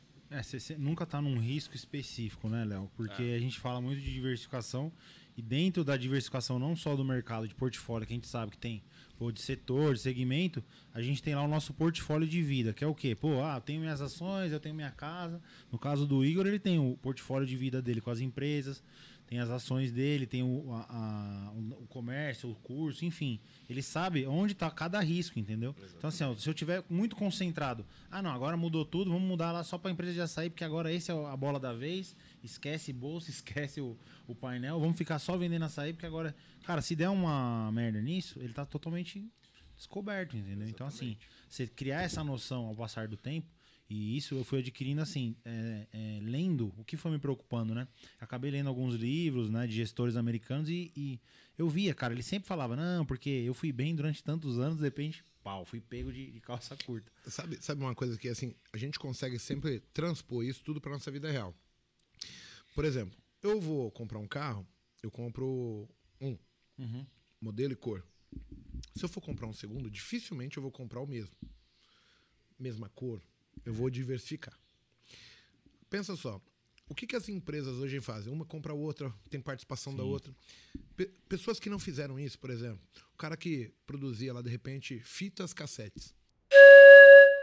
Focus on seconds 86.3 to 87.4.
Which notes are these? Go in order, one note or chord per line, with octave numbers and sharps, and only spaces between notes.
C#5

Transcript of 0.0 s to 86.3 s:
É, você nunca tá num risco específico, né, Léo? Porque é. a gente fala muito de diversificação e dentro da diversificação não só do mercado de portfólio, que a gente sabe que tem, pô, de setor, de segmento, a gente tem lá o nosso portfólio de vida, que é o quê? Pô, ah, eu tenho minhas ações, eu tenho minha casa. No caso do Igor, ele tem o portfólio de vida dele com as empresas, tem as ações dele, tem o, a, a, o comércio, o curso, enfim. Ele sabe onde está cada risco, entendeu? Exatamente. Então, assim, ó, se eu tiver muito concentrado, ah, não, agora mudou tudo, vamos mudar lá só para a empresa de açaí, porque agora esse é a bola da vez, esquece bolsa, esquece o, o painel, vamos ficar só vendendo açaí, porque agora, cara, se der uma merda nisso, ele está totalmente descoberto, entendeu? Exatamente. Então, assim, você criar essa noção ao passar do tempo, e isso eu fui adquirindo assim, é, é, lendo o que foi me preocupando, né? Acabei lendo alguns livros, né, de gestores americanos e, e, eu via, cara, ele sempre falava, não, porque eu fui bem durante tantos anos, de repente, pau, fui pego de, de calça curta. Sabe, sabe uma coisa que assim, a gente consegue sempre transpor isso tudo para nossa vida real. Por exemplo, eu vou comprar um carro, eu compro um uhum. modelo e cor. Se eu for comprar um segundo, dificilmente eu vou comprar o mesmo. Mesma cor, eu vou diversificar. Pensa só, o que, que as empresas hoje fazem? Uma compra a outra, tem participação Sim. da outra. Pessoas que não fizeram isso, por exemplo, o cara que produzia lá de repente fitas cassetes